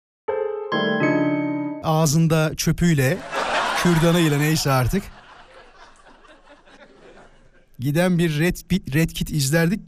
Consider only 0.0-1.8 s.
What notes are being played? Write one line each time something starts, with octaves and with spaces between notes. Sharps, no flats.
G#4 A4 C5
D#3 G3 A3 C6 G#6
C#3 F3 D4 D#4 C#7